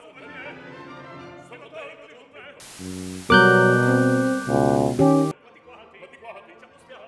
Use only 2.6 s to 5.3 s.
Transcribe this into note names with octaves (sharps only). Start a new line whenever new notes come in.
F#2
B2 F#3 G3 B3 A#4 D6 F#6 G6
C4
C#2 B2
D#3 C#4 G4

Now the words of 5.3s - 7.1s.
quanti quanti quanti quanti ci appostiamo